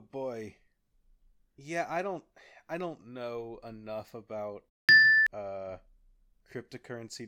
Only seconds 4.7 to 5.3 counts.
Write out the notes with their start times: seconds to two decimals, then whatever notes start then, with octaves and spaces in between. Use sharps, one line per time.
4.89 A6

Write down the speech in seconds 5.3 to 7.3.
uh cryptocurrency